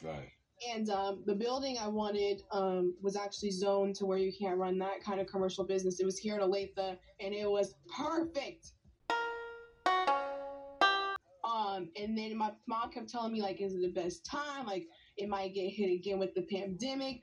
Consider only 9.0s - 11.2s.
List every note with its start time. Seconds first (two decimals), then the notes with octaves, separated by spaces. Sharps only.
9.10 A#4
9.86 F#4
10.07 C#4
10.81 G4